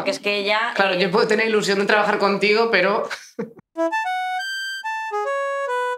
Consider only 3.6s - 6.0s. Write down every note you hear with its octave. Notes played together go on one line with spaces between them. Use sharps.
E4
A5
F#5
G6
A5
G#4
C#5
B4